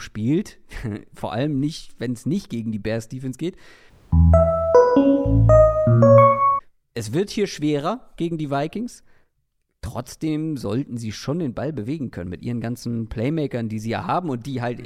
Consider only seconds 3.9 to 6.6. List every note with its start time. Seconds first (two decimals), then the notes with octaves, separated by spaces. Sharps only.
4.12 E2
4.33 E5
4.75 B4
4.96 C#4
5.25 A1
5.49 D#5
5.87 A#2
6.02 C#5
6.18 C#6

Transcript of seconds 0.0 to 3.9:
spielt. Vor allem nicht, wenn es nicht gegen die Bears Defense geht.